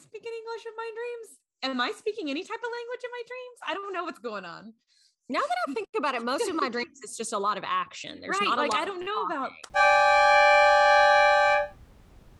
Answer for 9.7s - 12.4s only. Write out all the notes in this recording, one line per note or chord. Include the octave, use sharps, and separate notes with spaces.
D5 G5 G#5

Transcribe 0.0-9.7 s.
speaking English in my dreams? Am I speaking any type of language in my dreams? I don't know what's going on. now that I think about it, most of my dreams it's just a lot of action. There's right? not Like I don't know about